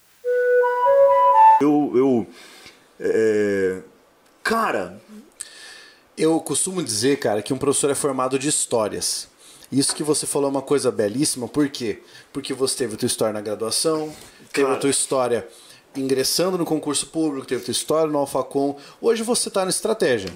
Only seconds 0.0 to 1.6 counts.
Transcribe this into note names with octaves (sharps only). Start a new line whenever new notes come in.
B4
B5
C#5
B5
A5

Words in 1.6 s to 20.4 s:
eu, eu é, cara. Eu costumo dizer, cara, que um professor é formado de histórias. Isso que você falou é uma coisa belíssima, por quê? Porque você teve a tua história na graduação, teve Cara. a tua história ingressando no concurso público, teve tua história no Alfacom. Hoje você está na estratégia.